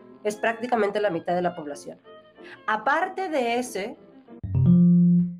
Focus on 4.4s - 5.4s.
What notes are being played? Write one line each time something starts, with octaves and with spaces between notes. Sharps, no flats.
F#2
C3
F3